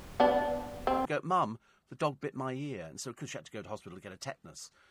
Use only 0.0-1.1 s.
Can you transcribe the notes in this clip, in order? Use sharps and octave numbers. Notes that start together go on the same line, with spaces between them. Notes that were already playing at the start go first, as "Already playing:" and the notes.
B3 D4
C4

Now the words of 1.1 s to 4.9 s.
Go, Mum, the dog bit my ear, and so because she had to go to hospital to get a tetanus